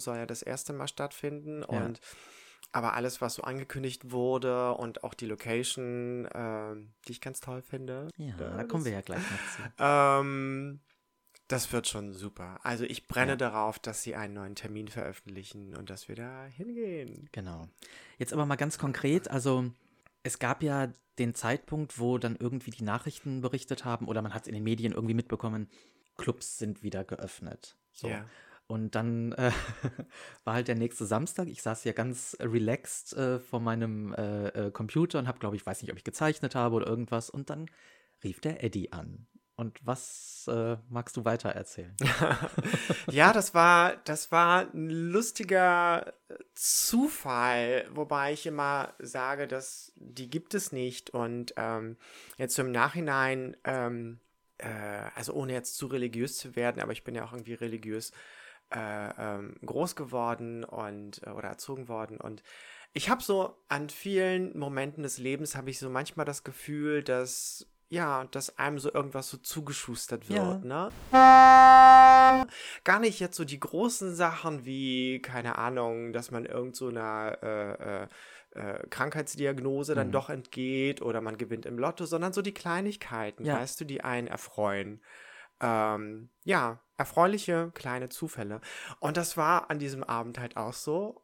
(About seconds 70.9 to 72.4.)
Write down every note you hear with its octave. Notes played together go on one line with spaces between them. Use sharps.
C4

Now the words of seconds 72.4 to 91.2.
ne? Gar nicht jetzt so die großen Sachen wie, keine Ahnung, dass man irgend so einer äh, äh, äh, Krankheitsdiagnose dann Mhm. doch entgeht oder man gewinnt im Lotto, sondern so die Kleinigkeiten, Ja. weißt du, die einen erfreuen. Ähm, ja, erfreuliche kleine Zufälle. Und das war an diesem Abend halt auch so.